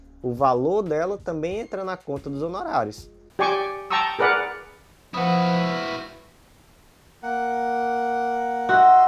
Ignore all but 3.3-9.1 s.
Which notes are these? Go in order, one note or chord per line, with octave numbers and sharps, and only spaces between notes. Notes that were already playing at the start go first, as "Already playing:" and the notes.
G4 D5 G5 G#5 C#6 D6
G5 A5 A#5 C#6 D#6 E6
G#4 A#4 B4 D5 F#5
F3 E4 F#4 B4 F#5 D#6
A#3 F#5
F#4 D#5 E5 C6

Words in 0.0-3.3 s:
o valor dela também entra na conta dos honorários.